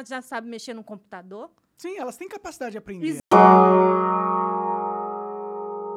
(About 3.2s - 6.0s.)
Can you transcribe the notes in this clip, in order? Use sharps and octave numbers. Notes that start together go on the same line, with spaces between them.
F#3 G#3 A#4 D6